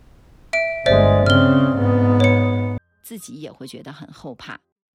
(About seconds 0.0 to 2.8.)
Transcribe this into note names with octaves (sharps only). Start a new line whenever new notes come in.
E5 D7
G1 G#3 C5 D5 E5
C#3 C4 F6 G7
G#2 B3
C#5 C#7